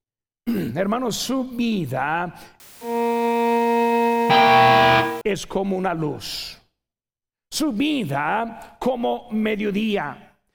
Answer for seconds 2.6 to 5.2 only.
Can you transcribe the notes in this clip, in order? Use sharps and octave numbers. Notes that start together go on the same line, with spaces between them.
A#3
E4 G5